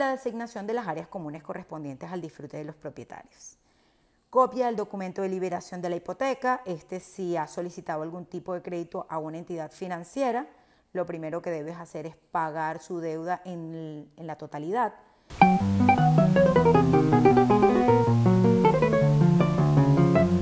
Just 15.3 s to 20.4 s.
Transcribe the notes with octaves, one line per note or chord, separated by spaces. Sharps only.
F#3 G5
G2
B3
G5
D#3 F#5
F#3 E5
E2 C#5
C5
E2 B4
A#4
C3 G#4
D#3 G4
B2 G#4
G4
B2
G4
G#3 G#4
G4
B3
F#4
A#2 A#4
A#2
F#3
A#3
D#2 A4
C5
A3 B4
C#5
D3
F3
D2 D5
D2
C#3
F3
F#2 E5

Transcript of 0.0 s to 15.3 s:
la designación de las áreas comunes correspondientes al disfrute de los propietarios. Copia del documento de liberación de la hipoteca. Este si ha solicitado algún tipo de crédito a una entidad financiera, lo primero que debes hacer es pagar su deuda en, la totalidad